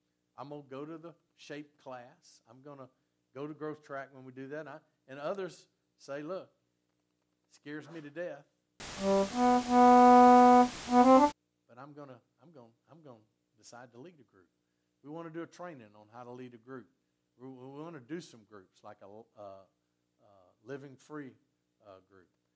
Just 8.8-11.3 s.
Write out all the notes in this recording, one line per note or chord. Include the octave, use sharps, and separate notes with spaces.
G3
B3
B3
B3
C4
D4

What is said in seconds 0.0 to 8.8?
I'm gonna go to the shape class. I'm gonna go to growth track when we do that. And, I, and others say, look, scares me to death,